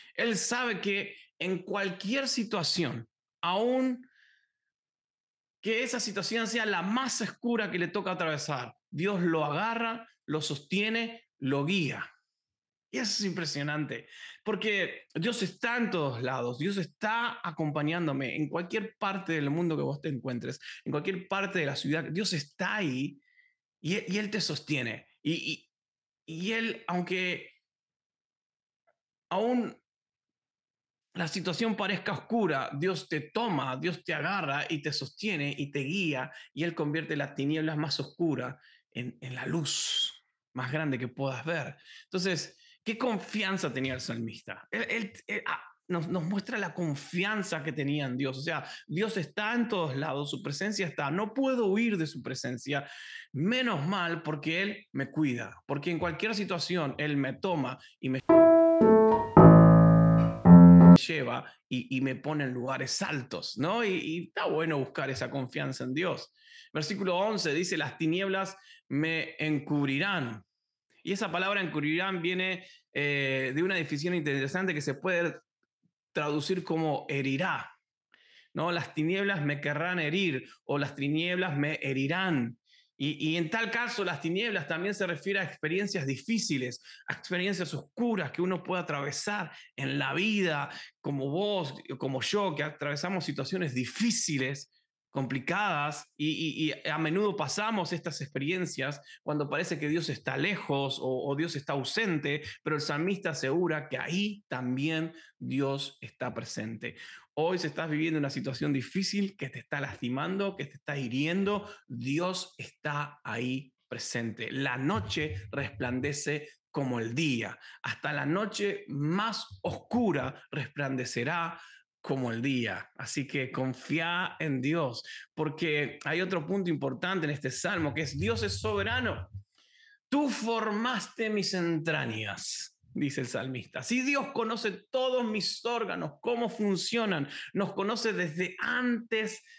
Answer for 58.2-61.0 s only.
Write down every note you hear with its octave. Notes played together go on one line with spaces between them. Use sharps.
E4
A3
A#5
A1
F2
F2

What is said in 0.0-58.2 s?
Él sabe que en cualquier situación, aún que esa situación sea la más oscura que le toca atravesar, Dios lo agarra, lo sostiene, lo guía. Y eso es impresionante, porque Dios está en todos lados, Dios está acompañándome en cualquier parte del mundo que vos te encuentres, en cualquier parte de la ciudad, Dios está ahí y, Él te sostiene. Y, y Él, aunque aún la situación parezca oscura, Dios te toma, Dios te agarra y te sostiene y te guía y Él convierte las tinieblas más oscuras en, en la luz más grande que puedas ver. Entonces, ¿Qué confianza tenía el salmista? Él, ah, nos, muestra la confianza que tenía en Dios. O sea, Dios está en todos lados, su presencia está. No puedo huir de su presencia. Menos mal porque Él me cuida, porque en cualquier situación Él me toma y me